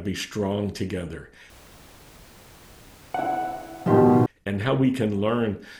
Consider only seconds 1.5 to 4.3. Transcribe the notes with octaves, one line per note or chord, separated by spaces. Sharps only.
E4 F#5
B2 D#3 F3 F4 G4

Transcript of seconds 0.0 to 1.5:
be strong together,